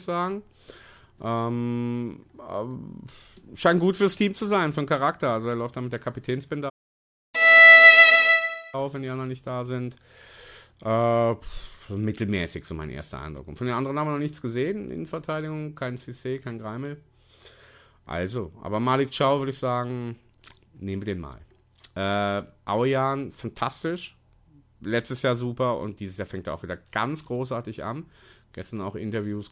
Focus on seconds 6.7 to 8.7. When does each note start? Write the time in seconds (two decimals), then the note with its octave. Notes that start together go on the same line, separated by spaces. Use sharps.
7.39 E5